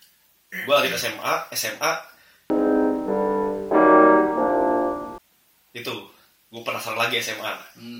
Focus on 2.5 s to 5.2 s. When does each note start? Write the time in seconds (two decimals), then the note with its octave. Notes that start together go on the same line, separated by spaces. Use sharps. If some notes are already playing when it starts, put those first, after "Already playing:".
Already playing: G#2 E3 G3 C4 D#4
3.04 G2 D3 G3
3.70 F#2 D#3 G3 A#3 D#4
4.36 C2 A#2 F3 A#3 D4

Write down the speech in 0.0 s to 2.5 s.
gue lagi SMA, SMA